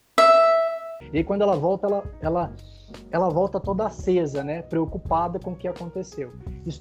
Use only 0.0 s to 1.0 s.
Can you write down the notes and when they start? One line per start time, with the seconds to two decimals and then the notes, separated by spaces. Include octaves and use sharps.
0.18 E5